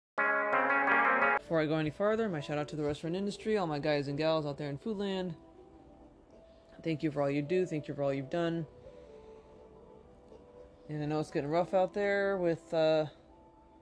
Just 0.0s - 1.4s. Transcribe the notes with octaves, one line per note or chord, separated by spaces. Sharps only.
G#3 C#4
C#3 C4
C#4
G3 A#3 C#4
C4
C#3 C#4